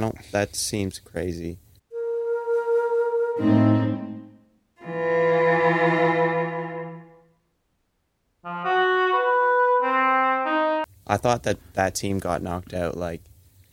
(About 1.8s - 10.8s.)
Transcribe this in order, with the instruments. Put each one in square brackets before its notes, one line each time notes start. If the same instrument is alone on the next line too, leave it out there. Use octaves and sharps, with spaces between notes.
[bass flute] A#4
[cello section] A2 G#3 C4 [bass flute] D#4
[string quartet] E3 F4
[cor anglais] F3
F#4
B4
C4
D#4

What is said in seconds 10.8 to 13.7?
I thought that that team got knocked out. Like